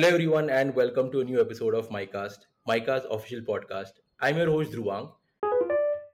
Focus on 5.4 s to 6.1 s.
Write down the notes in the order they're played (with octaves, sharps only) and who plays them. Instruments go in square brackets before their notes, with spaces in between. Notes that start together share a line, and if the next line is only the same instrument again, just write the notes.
[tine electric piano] G#4
B4
F4
D5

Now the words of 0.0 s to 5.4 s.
Hello, everyone, and welcome to a new episode of MyCast, MyCast official podcast. I'm your host, Dhruvang,